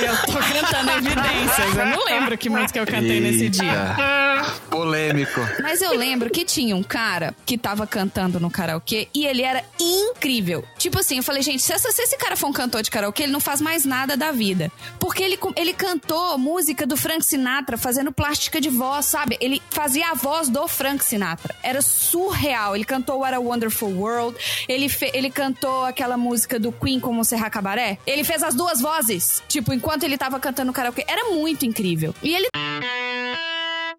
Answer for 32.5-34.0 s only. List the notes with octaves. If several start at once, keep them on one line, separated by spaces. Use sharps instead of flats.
D3
B3
E4